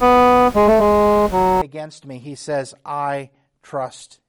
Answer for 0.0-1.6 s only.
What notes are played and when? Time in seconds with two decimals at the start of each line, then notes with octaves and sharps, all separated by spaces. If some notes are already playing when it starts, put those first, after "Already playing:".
Already playing: B3
0.55 G#3
0.67 A3
0.79 G#3
1.32 F#3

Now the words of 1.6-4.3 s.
against me, he says, I trust